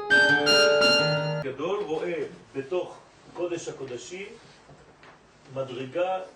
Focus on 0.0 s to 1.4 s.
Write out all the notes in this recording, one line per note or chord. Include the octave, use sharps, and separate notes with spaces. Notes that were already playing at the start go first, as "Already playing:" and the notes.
Already playing: G#4
D4 G6
D3
G#4 F6
G#3
D4 F6
D#3
D#3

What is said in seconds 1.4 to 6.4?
גדול רואה בתוך קודש הקודשים מדרגה